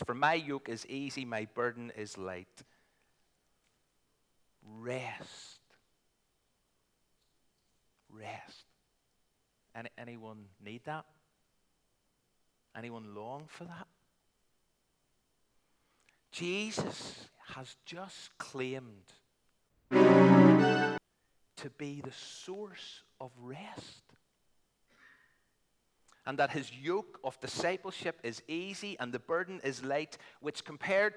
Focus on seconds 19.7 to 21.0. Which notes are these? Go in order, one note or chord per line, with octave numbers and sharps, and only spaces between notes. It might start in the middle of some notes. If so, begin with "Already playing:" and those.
C3 F#3 G3 C#4 D#4 B5
A4 F#5 F#6 G6 E7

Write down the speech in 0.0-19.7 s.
For my yoke is easy, my burden is light. Rest. Rest. Any, anyone need that? Anyone long for that? Jesus has just claimed